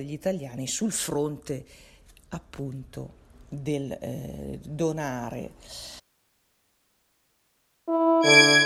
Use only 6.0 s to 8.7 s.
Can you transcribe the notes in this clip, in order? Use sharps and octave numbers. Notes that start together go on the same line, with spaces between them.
E4
D3 G#6 D7